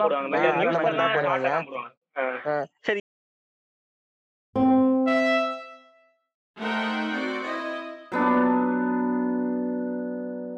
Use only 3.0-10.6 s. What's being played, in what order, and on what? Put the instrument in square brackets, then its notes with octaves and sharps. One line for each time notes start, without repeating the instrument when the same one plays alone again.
[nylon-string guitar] C4
[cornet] E5
[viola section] A3 D#4 A#4 C5 F#5 G5
C4 F#4 D5
E4 D#5
[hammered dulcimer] F#3 B3 D4